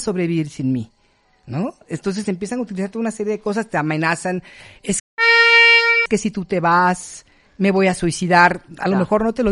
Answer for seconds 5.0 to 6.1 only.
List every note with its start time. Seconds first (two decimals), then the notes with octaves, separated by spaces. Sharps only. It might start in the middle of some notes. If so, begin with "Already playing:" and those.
5.19 A#4